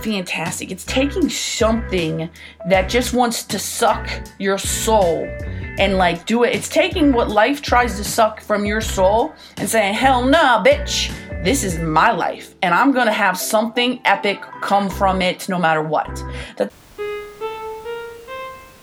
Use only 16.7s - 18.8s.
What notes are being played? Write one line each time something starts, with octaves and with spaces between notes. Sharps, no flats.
G#4
A4
A#4
C5